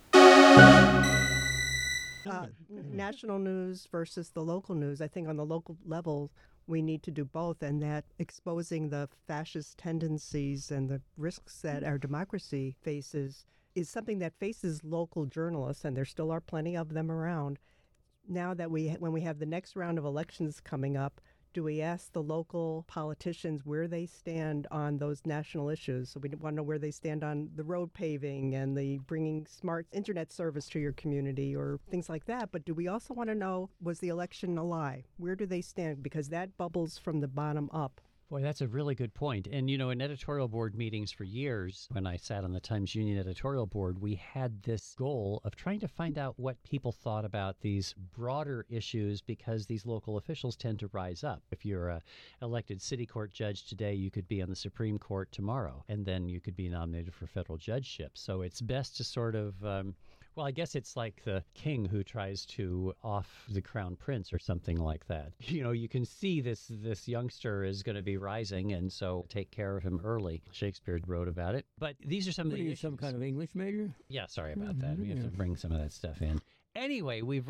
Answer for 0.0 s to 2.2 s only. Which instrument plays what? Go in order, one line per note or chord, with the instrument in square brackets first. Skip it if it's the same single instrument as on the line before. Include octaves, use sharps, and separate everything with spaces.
[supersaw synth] C#4 F#4 D#5
[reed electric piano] C2 F#6
[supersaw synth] B6